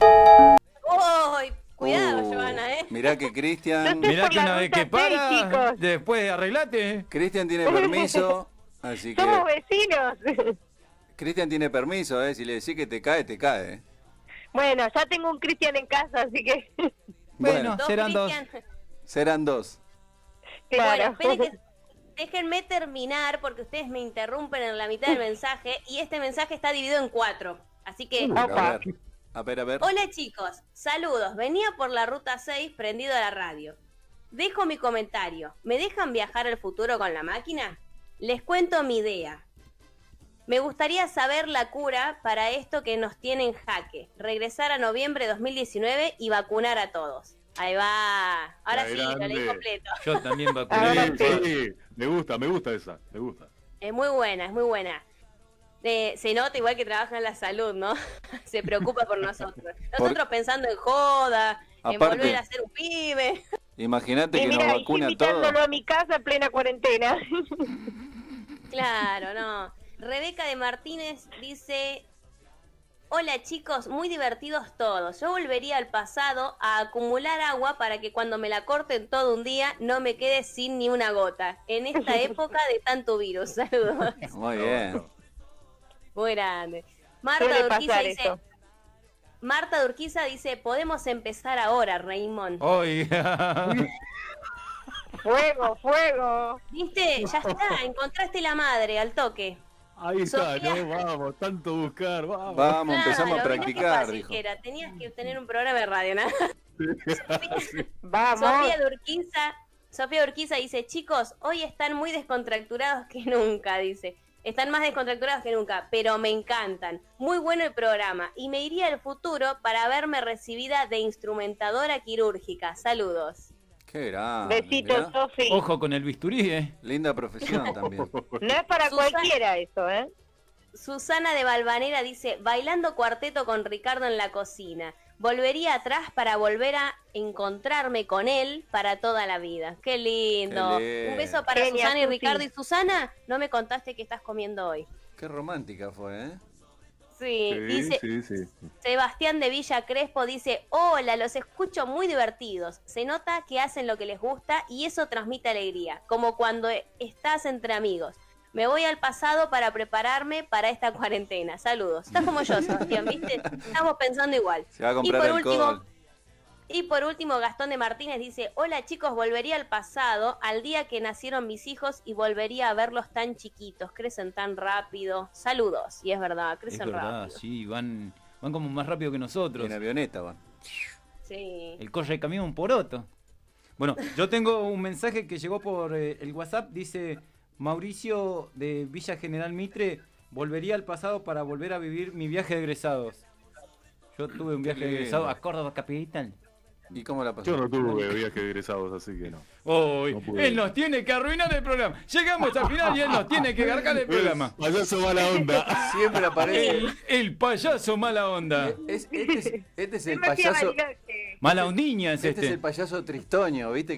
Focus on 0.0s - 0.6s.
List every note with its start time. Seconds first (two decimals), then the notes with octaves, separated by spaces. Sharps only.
0.01 A4 E5 G#5
0.26 E5 G#5
0.39 C#4